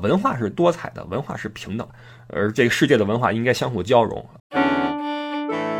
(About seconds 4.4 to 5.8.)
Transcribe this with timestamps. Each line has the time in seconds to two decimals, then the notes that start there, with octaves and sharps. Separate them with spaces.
4.53 E2 D3 F#3 C#4 D4
5.00 D4
5.48 A2 E3 A3 E4 A4